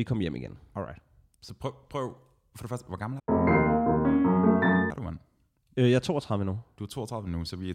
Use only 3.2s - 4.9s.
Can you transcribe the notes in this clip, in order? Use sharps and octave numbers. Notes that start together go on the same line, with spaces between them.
F1
D#2 C7
A#3
D#2
C#4
F#2
A3
F#2 A6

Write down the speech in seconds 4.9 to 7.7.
er du, mand? Øh, jeg er 32 nu. Du er 32 nu, så vi er